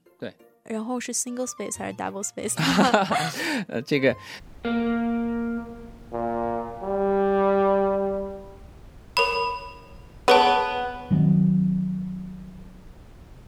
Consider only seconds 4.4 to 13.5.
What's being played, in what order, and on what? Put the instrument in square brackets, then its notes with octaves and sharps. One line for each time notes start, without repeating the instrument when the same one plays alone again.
[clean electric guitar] A#3
[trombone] A#2
G3
[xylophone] A#4 C#5 B5
[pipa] B3 [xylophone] G#4 C#5 A5
[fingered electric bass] D#3 F#3 A#3 C4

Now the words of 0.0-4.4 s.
对。然后是 single space 还是 double space？呃，这个